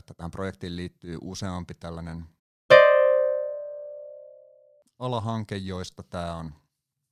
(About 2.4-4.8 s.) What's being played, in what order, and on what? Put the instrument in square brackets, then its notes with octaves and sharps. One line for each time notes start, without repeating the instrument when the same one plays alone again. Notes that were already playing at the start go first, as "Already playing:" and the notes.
[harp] C5 D5 D#5